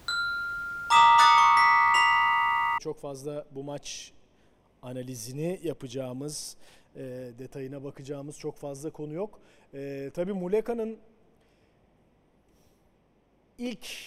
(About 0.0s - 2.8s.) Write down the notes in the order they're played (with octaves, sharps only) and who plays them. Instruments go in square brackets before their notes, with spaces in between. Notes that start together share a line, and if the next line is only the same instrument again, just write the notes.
[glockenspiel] F6
A#5 D6 D#6 B6 E7
B5 D6 D#6 F#6 A6 C#7
C#6
B6
B5 B6 F7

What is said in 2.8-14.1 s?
çok fazla bu maç analizini yapacağımız, e, detayına bakacağımız çok fazla konu yok. E, tabii Muleka'nın ilk